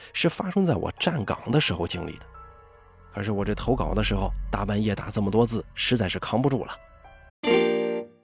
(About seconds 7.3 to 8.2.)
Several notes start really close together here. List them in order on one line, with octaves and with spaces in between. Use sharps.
D4 A#3 F3 G4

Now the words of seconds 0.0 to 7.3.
是发生在我站岗的时候经历的，可是我这投稿的时候大半夜打这么多字，实在是扛不住了。